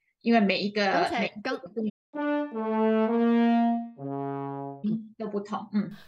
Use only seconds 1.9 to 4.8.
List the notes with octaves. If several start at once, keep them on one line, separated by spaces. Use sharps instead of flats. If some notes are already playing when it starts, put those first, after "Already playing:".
D4
A3
A#3
C#3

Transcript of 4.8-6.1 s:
都不同。嗯，